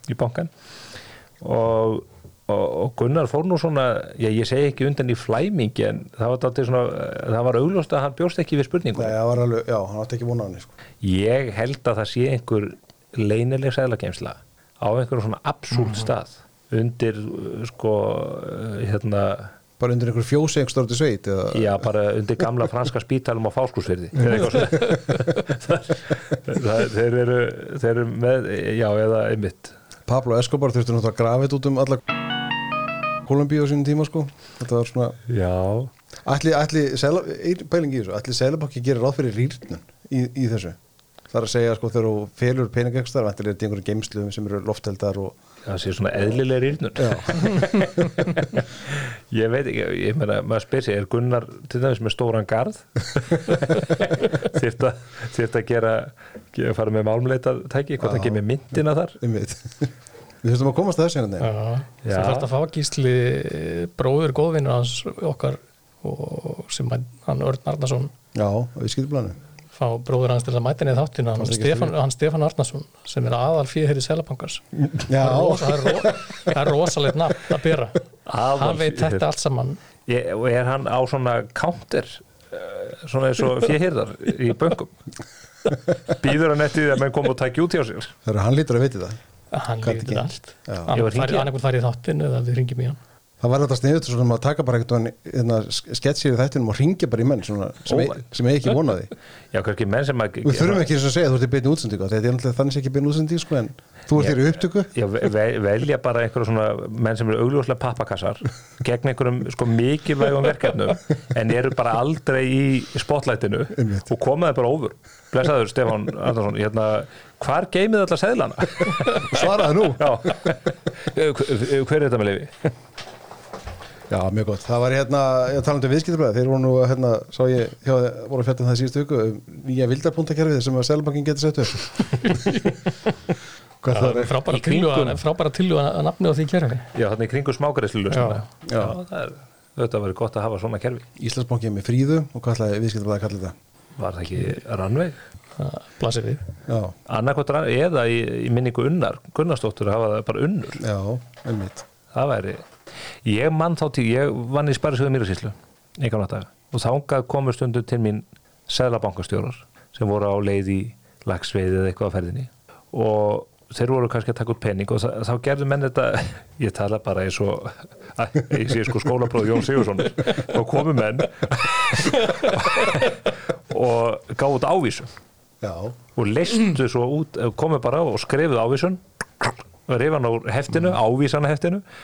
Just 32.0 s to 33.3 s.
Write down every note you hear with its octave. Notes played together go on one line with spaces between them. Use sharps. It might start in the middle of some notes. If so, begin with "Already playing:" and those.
C#3 E3 A#3 C#4 E5
F#5
A#5
D#5
E5
D#5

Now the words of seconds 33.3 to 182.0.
Kolumbíu á sínum tíma sko. Þetta var svona Já, ætli, ætli, pæling í þessu ætli Selabokki gerir ráð fyrir rýrnun í, í þessu? Það er að segja sko þegar þú felur peningengstar vantilega er þetta einhverjum geimsluðum sem eru lofteldar og það sé svona eðlilega rýrnun. Já, Ég veit ekki, ég meina, maður spyr sig er Gunnar til dæmis með stóran garð? Þyrft að gera, gera fara með málmleita tæki, hvort það kemur myndina þar við þurftum að komast að þessu hérna þú þarfst að fá gísli bróður góðvinnur hans okkar og sem hann Örn Arnason. Já, við skilplanu fá bróður hans til að mæta niður þáttina hann hann Stefán Arnason sem er aðal fyrir þeirri selabankars já, það er, rosalegt nafn að bera. Aðal- hann veit þetta allt saman. Ég, og er hann á svona counter eh, svona eins og fjehirðar í böngum býður hann eftir því að menn koma og takja út hjá sér? Það er hann lítur að viti það hann líður allt Já. Ég var hringja. hann einhvern farið í þáttin eða við ringjum í hann það var þetta sniðut svona að taka bara eitthvað hérna, sketsir í þættinum og ringja bara í menn svona, sem, oh, sem ég ekki vonaði já, kannski menn sem að við þurfum ekki eins og að segja að þú ert í beinu útsendingu þetta er náttúrulega þannig ekki beinu útsendingu sko, en þú ert þér í upptöku. Já, ve velja bara einhverjum svona menn sem eru augljóslega pappakassar gegn einhverjum sko mikilvægum verkefnum en eru bara aldrei í spotlightinu og komaði bara over blessaður Stefán Arnarsson. Hérna, hvar geymið allar seðlana? svaraði nú. Já. Hver er þetta með lifi? Já, mjög gott. Það var hérna, ég tala um viðskiptabræði, þeir voru nú, hérna, sá ég, hjá, voru að fjalla um það síðustu viku, um nýja vildarpuntakerfið sem að Sælabankin getur sett upp. Hvað það er? frábæra tilluga frábæra tilluga að nafni á því kerfi Já, þannig kringu smágræslu Já. Já, það þetta verið gott að hafa svona kerfi Íslandsbanki er með fríðu og hvað ætlaði viðskiptabræði að kalla þetta? Var það ekki rannveig? blasir við Já, Annarkvæmt rannveig eða í, í minningu unnar Gunnarsdóttur hafa það bara unnur já, einmitt. það væri ég mann þá til, ég vann í Sparisjóðu Mýrasíslu einhvern veginn og þángað komur stundu til mín seðlabankastjórar sem voru á leið í lagsveiði eða eitthvað á ferðinni. Og þeir voru kannski að taka út penning og þá, þá gerðu menn þetta ég tala bara eins og ég sé sko skólapróð Jón Sigursson þá komu menn og gáðu út ávísu Já, og leistu svo út, komið bara og skrifuð ávísun rifan á heftinu, ávísana heftinu